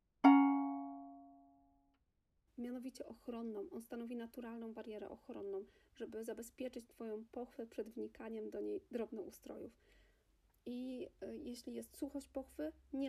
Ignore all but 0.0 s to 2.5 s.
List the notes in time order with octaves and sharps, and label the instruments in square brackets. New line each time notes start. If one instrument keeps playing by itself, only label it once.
[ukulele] C#4 F5 F#5 A#5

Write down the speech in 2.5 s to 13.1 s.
mianowicie ochronną. On stanowi naturalną barierę ochronną, żeby zabezpieczyć Twoją pochwę przed wnikaniem do niej drobnoustrojów. I y, jeśli jest suchość pochwy, nie